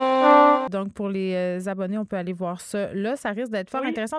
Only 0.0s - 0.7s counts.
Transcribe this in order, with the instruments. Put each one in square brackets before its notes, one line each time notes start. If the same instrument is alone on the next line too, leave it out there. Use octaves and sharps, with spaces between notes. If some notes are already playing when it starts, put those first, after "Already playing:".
Already playing: [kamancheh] C4
[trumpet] D4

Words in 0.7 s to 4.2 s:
Donc, pour les euh, abonnés, on peut aller voir ça. Là, ça risque d'être fort intéressant.